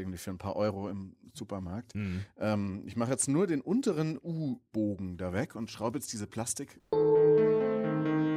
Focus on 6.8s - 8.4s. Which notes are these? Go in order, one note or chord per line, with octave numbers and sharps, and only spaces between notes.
D#3 A4
D#3
A3
C4
D#3
D#3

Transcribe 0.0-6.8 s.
irgendwie für ein paar Euro im Supermarkt. Ähm, ich mache jetzt nur den unteren U-Bogen da weg und schraube jetzt diese Plastik,